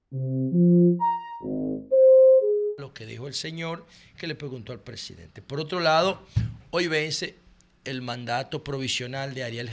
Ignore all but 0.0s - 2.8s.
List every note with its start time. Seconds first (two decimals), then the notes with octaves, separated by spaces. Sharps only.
0.13 C3
0.51 F3
1.01 A#5
1.42 G#1
1.92 C5
2.42 G#4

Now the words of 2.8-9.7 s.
lo que dijo el señor que le preguntó al presidente. Por otro lado, hoy vence el mandato provisional de Ariel